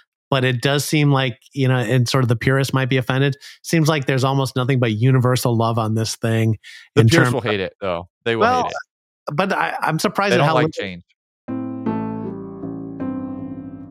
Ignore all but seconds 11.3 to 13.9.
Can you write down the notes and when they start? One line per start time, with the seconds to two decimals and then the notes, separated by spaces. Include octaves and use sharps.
11.48 A2 C4
11.86 A1 A3
12.24 G3
12.62 A1
13.00 G2 C4
13.38 A1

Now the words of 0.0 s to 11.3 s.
But it does seem like, you know, and sort of the purists might be offended. Seems like there's almost nothing but universal love on this thing. The purists will hate it, though. They will well, hate it. But I, am surprised they at how like little, change.